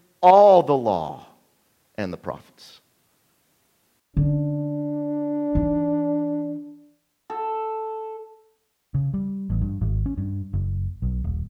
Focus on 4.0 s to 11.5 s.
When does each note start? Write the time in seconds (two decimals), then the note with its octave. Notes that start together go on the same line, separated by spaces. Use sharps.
4.17 D3 C#4 D4
5.55 E3 D#4
7.30 A4
8.94 C#3
9.14 G3
9.50 A1
9.62 G2
9.81 G#1
10.06 C#4
10.18 G2
10.53 F#1
11.02 B1
11.24 D#1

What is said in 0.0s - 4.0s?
all the law and the prophets.